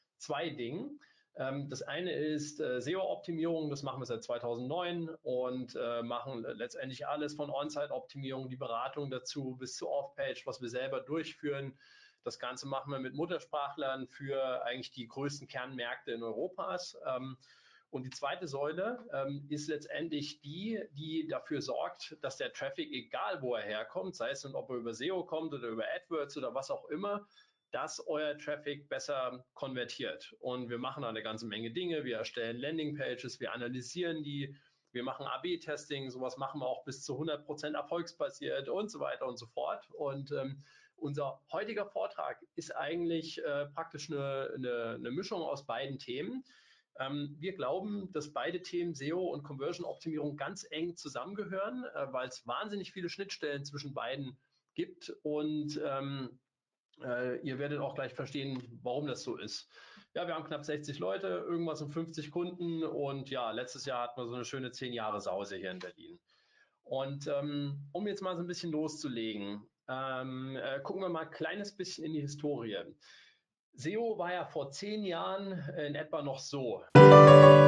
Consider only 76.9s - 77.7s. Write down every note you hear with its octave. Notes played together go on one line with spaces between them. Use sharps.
D3 G3 B4
D5
C#5
C#5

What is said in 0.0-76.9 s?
zwei Dingen. Ähm, das eine ist äh, SEO-Optimierung, das machen wir seit 2009 und äh, machen letztendlich alles von On-Site-Optimierung, die Beratung dazu bis zu Off-Page, was wir selber durchführen. Das Ganze machen wir mit Muttersprachlern für eigentlich die größten Kernmärkte in Europas. Ähm, und die zweite Säule ähm, ist letztendlich die, die dafür sorgt, dass der Traffic, egal wo er herkommt, sei es nun, ob er über SEO kommt oder über AdWords oder was auch immer, dass euer Traffic besser konvertiert. Und wir machen eine ganze Menge Dinge. Wir erstellen Landingpages, wir analysieren die, wir machen AB-Testing, sowas machen wir auch bis zu 100% erfolgsbasiert und so weiter und so fort. Und ähm, unser heutiger Vortrag ist eigentlich äh, praktisch eine, eine, eine, Mischung aus beiden Themen. Ähm, wir glauben, dass beide Themen SEO und Conversion-Optimierung ganz eng zusammengehören, äh, weil es wahnsinnig viele Schnittstellen zwischen beiden gibt und ähm, äh, ihr werdet auch gleich verstehen, warum das so ist. Ja, wir haben knapp 60 Leute, irgendwas um 50 Kunden und ja, letztes Jahr hatten wir so eine schöne 10 Jahre Sause hier in Berlin. Und ähm, um jetzt mal so ein bisschen loszulegen, ähm, äh, gucken wir mal ein kleines bisschen in die Historie. SEO war ja vor zehn Jahren in etwa noch so.